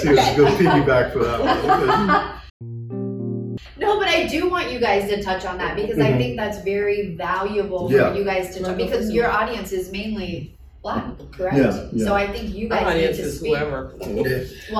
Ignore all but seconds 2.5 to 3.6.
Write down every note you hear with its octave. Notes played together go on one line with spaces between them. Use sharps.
A#2
G3 C4 G4
A#2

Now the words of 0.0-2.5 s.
see if I was going to piggyback for that one.